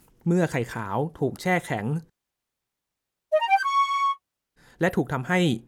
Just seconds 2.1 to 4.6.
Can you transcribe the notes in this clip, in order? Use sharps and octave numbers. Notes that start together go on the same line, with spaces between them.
D#5
A#5
G5
G6
C#6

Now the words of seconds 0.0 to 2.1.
เมื่อไข่ขาวถูกแช่แข็ง